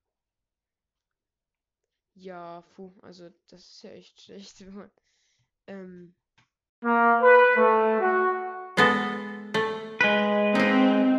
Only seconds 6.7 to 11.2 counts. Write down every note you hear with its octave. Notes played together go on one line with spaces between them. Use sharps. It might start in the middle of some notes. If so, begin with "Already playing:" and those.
A#3
B4
A3
F#4
G#3 B3 A4
A3
G#3 B4
A#3 C4 D#4